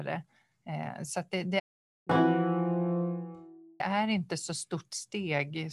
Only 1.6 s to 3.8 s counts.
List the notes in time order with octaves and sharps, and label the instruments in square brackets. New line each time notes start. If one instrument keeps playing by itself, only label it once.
[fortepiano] E3 [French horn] F3 [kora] E4 F#4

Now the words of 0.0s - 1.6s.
det. Eh, så det, det,